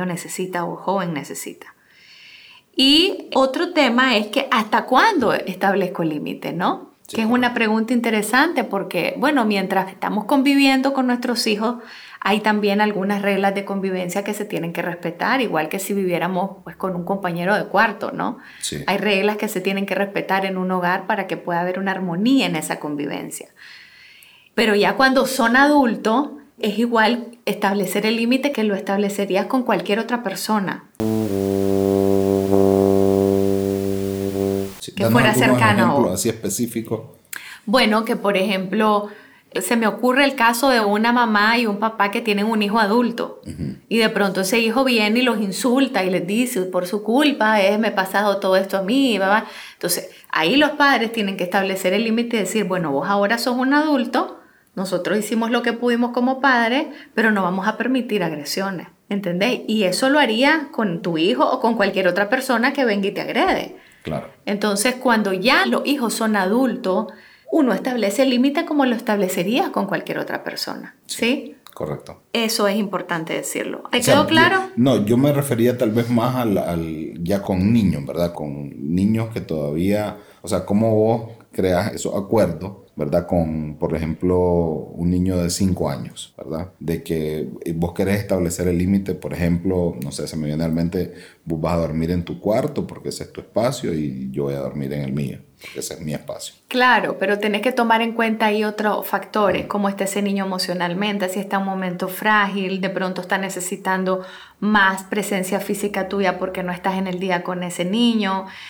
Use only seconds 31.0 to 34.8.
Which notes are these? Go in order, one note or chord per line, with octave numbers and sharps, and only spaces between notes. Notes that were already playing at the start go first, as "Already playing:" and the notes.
Already playing: A2
G2
G2
G2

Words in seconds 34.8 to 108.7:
que fuera cercana. Un así específico. Bueno, que por ejemplo se me ocurre el caso de una mamá y un papá que tienen un hijo adulto y de pronto ese hijo viene y los insulta y les dice, por su culpa es, me he pasado todo esto a mí, ¿verdad? Entonces, ahí los padres tienen que establecer el límite y decir, bueno, vos ahora sos un adulto, nosotros hicimos lo que pudimos como padres, pero no vamos a permitir agresiones, ¿entendéis? Y eso lo haría con tu hijo o con cualquier otra persona que venga y te agrede. Claro. Entonces, cuando ya los hijos son adultos, uno establece el límite como lo establecería con cualquier otra persona. ¿Sí? Correcto. Eso es importante decirlo. ¿Te quedó claro? no, yo me refería tal vez más al, ya con niños, ¿verdad? Con niños que todavía, o sea, cómo vos creas esos acuerdos ¿verdad? Con, por ejemplo, un niño de 5 años, ¿verdad? De que vos querés establecer el límite, por ejemplo, no sé, se me viene a la mente, vos vas a dormir en tu cuarto porque ese es tu espacio y yo voy a dormir en el mío. Porque ese es mi espacio. Claro, pero tenés que tomar en cuenta ahí otros factores, como está ese niño emocionalmente, si está en un momento frágil, de pronto está necesitando más presencia física tuya porque no estás en el día con ese niño.